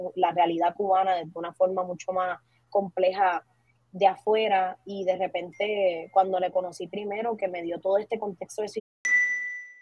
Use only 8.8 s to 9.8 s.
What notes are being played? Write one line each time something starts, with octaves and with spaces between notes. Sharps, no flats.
B6